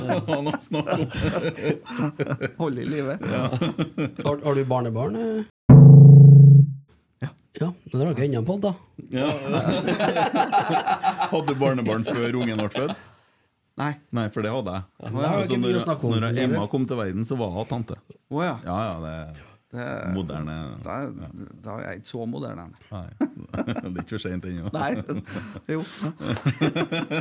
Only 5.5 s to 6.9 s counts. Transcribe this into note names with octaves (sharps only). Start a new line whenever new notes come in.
C#3 E3 B3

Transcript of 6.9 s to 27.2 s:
Ja. ja. Men dere har ikke ennå podd, da? Ja. Hadde du barnebarn før ungen ble født? Nei. Nei, for det hadde jeg. Ja, det Altså, når, om. når Emma kom til verden, så var hun tante. Oh, ja. Ja, ja, det Det, er moderne. da, da er jeg ikke så moderne. Nei. Det er ikke for seint ennå. Nei, jo.